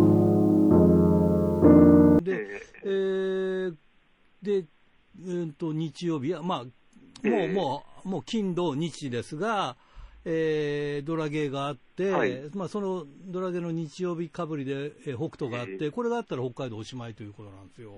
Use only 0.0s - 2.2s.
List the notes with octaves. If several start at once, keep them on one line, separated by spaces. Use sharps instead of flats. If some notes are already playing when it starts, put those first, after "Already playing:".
Already playing: G#1 G#2 F3 G#3
F2 D#3 G#3
F2 D#3 A#3 D4